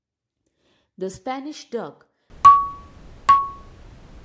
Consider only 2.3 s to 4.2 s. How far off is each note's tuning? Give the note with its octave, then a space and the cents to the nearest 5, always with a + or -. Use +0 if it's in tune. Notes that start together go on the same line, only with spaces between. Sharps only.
C#6 +25
C#6 +0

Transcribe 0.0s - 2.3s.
The Spanish duck